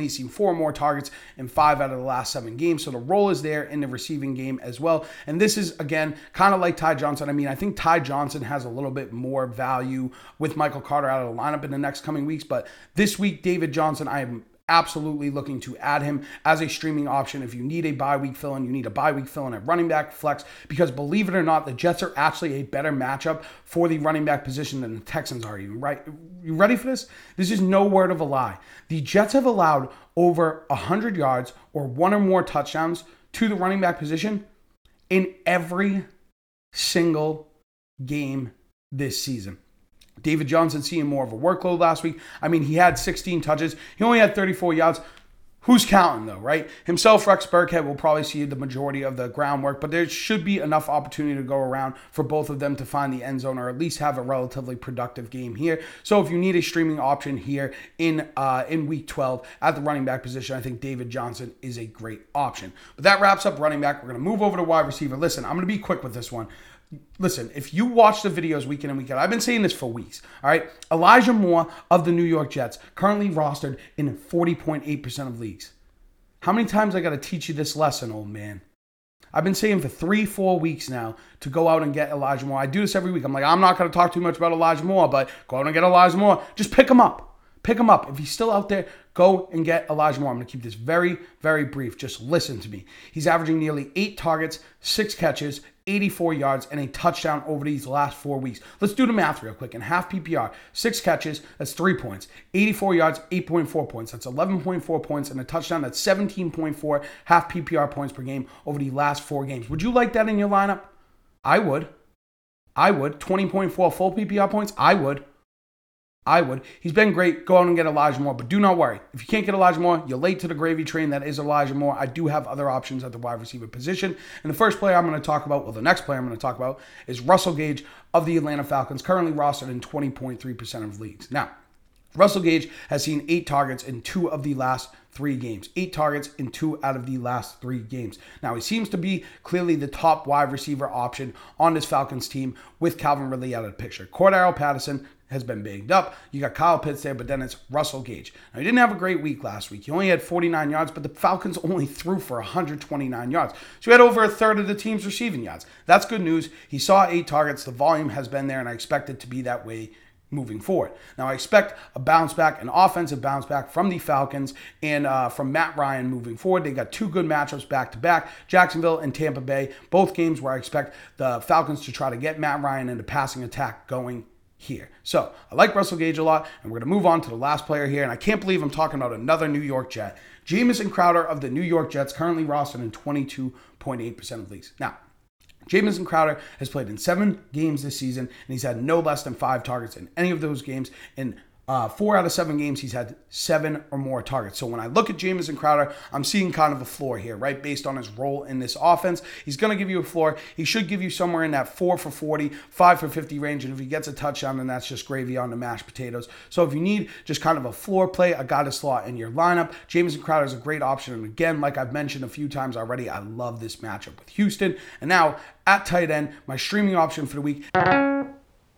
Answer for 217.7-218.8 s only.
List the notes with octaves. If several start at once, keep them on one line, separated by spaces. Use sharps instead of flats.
F#3
F3
F#3
C#4